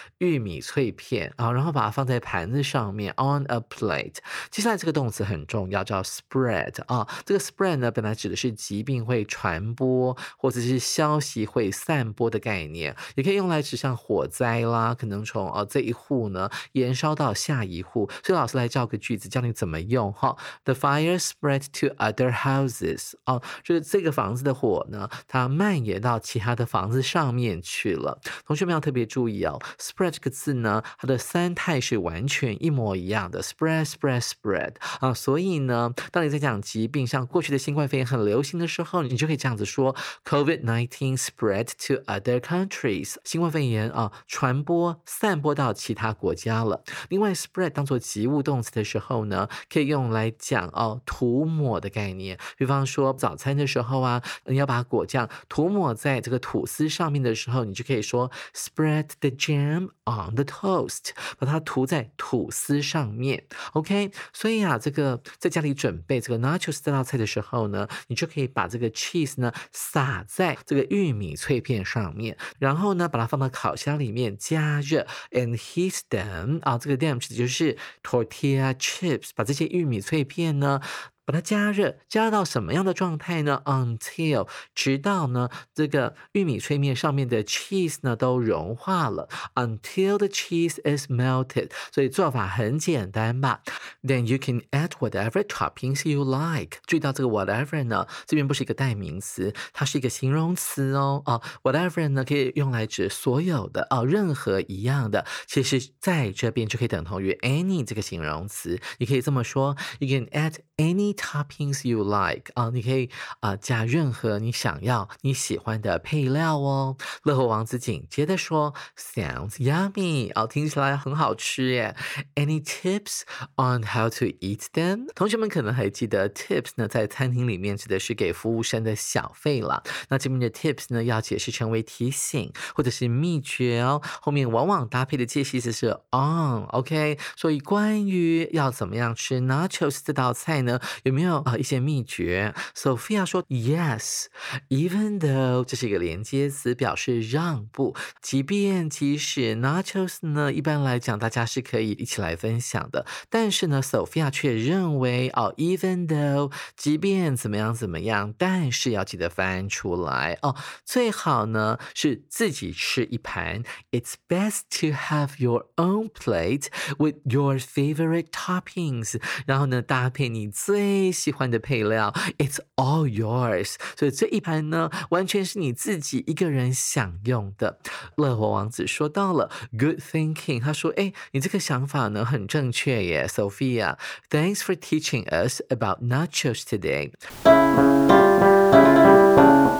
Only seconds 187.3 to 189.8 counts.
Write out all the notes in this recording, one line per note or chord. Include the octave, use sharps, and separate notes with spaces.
C#3 E4
C#3
G3 F4
G3
C#3 E4
F4
E4
G3
C#3 D4